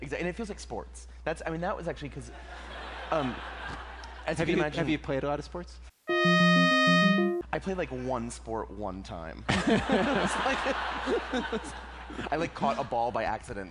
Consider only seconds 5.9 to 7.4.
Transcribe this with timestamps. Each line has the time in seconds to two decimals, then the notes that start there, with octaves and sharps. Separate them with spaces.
6.09 F4 D#5
6.25 F3
6.40 F3
6.56 C4
6.71 C4
6.87 F3
7.02 G3
7.18 F4